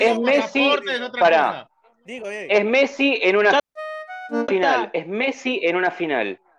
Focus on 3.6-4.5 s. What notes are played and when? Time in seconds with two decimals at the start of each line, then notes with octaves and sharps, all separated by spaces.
3.77 D#5
4.09 F#5
4.31 A#3 D4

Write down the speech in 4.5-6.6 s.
final. Es Messi en una final.